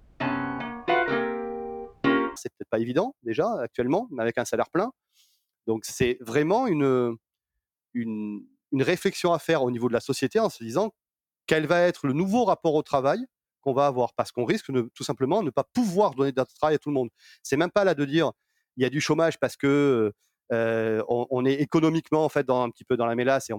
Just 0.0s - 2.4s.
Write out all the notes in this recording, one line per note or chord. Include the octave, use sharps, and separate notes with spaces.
F#2 C3 B3 C#4 A5
A#3
F4 F#4 B4 F5 F#5
A#3 C4 G4 A#4
A#3 C#4 F4 G4 A#4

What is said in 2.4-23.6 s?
C'est peut-être pas évident déjà actuellement, mais avec un salaire plein. Donc, c'est vraiment une, une, réflexion à faire au niveau de la société en se disant quel va être le nouveau rapport au travail qu'on va avoir, parce qu'on risque de, tout simplement ne pas pouvoir donner de travail à tout le monde. C'est même pas là de dire il y a du chômage parce que euh, on, est économiquement en fait dans un petit peu dans la mélasse et on